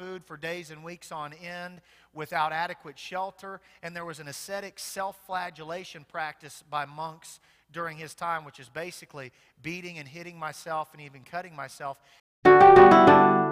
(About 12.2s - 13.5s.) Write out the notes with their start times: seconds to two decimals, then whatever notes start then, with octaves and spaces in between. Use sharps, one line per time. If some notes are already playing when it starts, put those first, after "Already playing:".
12.45 D3 F#4
12.61 G4
12.76 G3 B3 F#4
12.91 E4
13.07 D3 D4